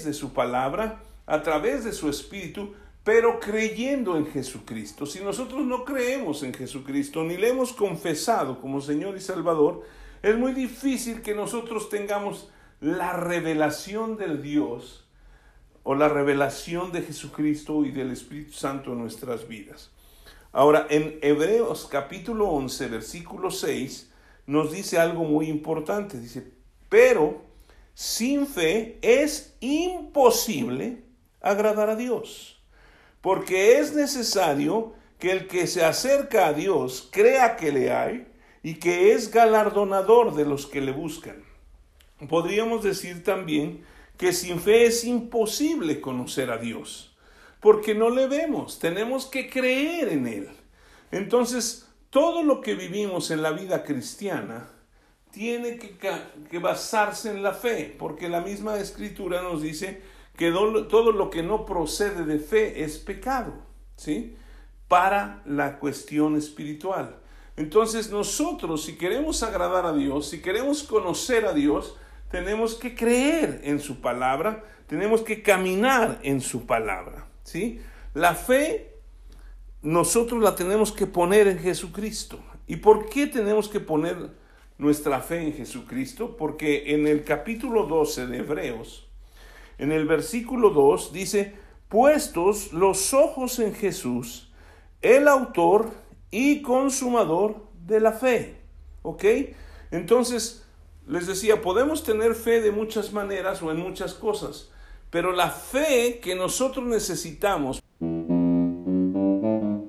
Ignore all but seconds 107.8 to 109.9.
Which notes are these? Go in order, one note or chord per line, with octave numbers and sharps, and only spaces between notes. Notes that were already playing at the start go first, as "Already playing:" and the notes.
E2
F2
F#2
G2
A2
G#2